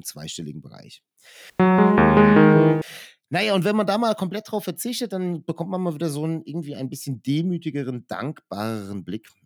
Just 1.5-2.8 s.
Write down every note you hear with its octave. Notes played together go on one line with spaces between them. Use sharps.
F#3
G#3
D#2
G#3
D#3
E3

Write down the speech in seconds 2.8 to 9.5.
Naja, und wenn man da mal komplett drauf verzichtet, dann bekommt man mal wieder so einen irgendwie ein bisschen demütigeren, dankbareren Blick